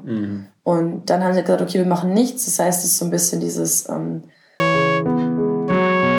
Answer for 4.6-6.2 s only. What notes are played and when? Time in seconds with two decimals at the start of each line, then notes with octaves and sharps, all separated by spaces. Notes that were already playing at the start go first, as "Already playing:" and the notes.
Already playing: E3 C#5
4.74 C#3
5.06 B3
5.38 G#3
5.69 F#3 C#5
6.02 B2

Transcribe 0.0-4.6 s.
Mhm. Und dann haben sie gesagt, okay, wir machen nichts. Das heißt, es ist so ein bisschen dieses ähm,